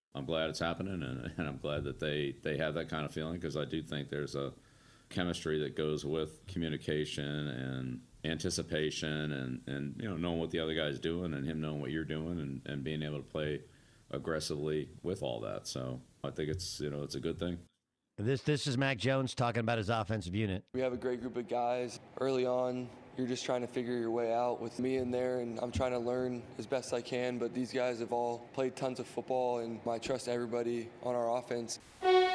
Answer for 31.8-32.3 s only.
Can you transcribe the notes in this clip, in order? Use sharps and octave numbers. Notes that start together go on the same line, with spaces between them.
F#4